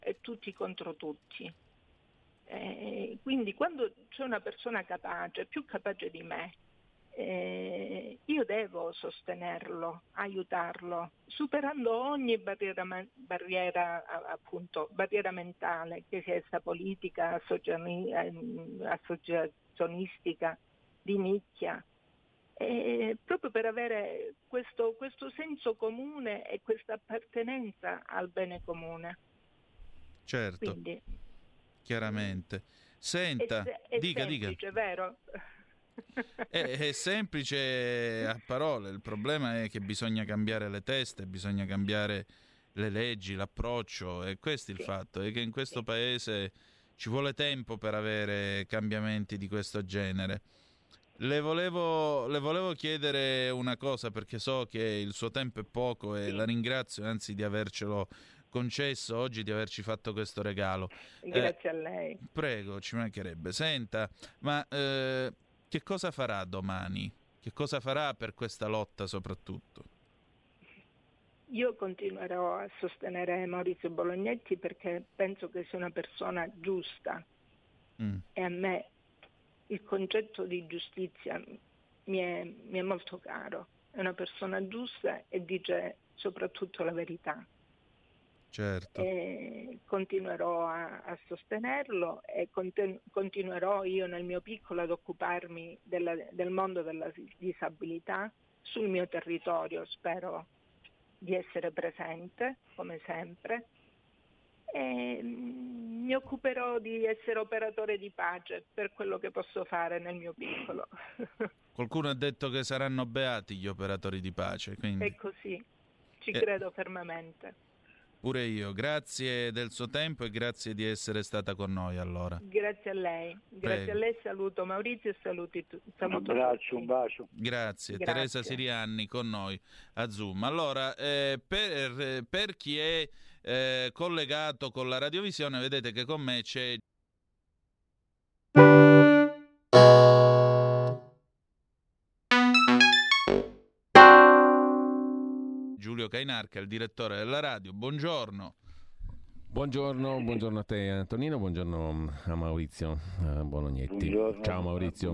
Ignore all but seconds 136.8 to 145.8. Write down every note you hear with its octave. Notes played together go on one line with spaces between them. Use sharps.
D3 D4 G4 B4
B2 G#3
B3
E6
B2
G#5
A6
C#6
G1
C4 D4 F#4 C5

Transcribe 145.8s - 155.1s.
Giulio Cainarca, il direttore della radio. Buongiorno. Buongiorno, buongiorno a te Antonino, buongiorno a Maurizio a Bolognetti. Buongiorno, Ciao Maurizio